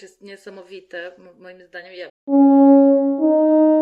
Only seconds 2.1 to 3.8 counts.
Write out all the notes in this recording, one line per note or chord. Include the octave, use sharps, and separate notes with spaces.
C#4
D#4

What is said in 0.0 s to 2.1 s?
jest niesamowite. Moim zdaniem ja